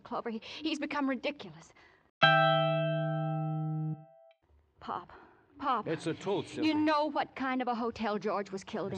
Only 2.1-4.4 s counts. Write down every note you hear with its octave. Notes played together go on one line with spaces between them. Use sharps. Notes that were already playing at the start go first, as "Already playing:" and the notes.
D#3 E5 G5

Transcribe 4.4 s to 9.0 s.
Pop, Pop. It's a truth, Sylvia. You know what kind of a hotel George was killed in?